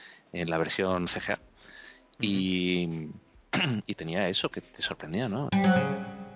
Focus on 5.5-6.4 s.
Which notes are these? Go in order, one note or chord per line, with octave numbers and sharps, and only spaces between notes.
G3
F#3
C#3